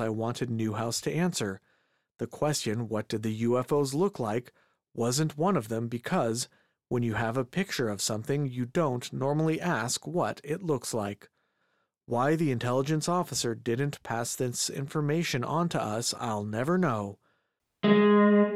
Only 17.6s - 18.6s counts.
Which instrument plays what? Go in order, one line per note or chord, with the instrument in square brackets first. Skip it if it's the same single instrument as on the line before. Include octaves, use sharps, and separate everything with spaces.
[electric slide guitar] G#3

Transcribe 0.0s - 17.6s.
I wanted Newhouse to answer. The question, What did the UFOs look like? wasn't one of them because, when you have a picture of something, you don't normally ask what it looks like. Why the intelligence officer didn't pass this information on to us, I'll never know.